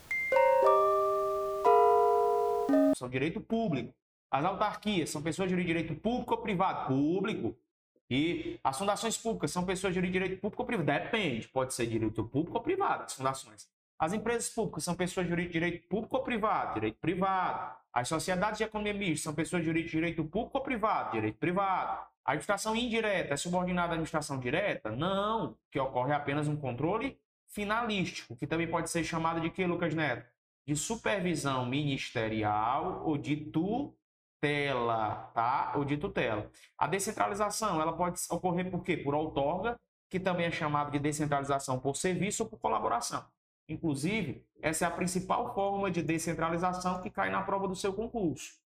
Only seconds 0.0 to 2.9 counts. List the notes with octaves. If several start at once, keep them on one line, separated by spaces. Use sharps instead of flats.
C7
C5 C#5 A#5
G4 D#5 D6
G#4 A#4 F5 B5
C#4 D#5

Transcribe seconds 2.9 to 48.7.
São direito público. As autarquias são pessoas de direito público ou privado? Público. E as fundações públicas são pessoas de direito público ou privado? Depende, pode ser direito público ou privado, as fundações. As empresas públicas são pessoas de direito público ou privado? Direito privado. As sociedades de economia mista são pessoas de direito público ou privado? Direito privado. A administração indireta é subordinada à administração direta? Não, que ocorre apenas um controle finalístico, que também pode ser chamado de que, Lucas Neto? De supervisão ministerial ou de tu tutela, tá? Ou de tutela. A descentralização, ela pode ocorrer por quê? Por outorga, que também é chamado de descentralização por serviço ou por colaboração. Inclusive, essa é a principal forma de descentralização que cai na prova do seu concurso.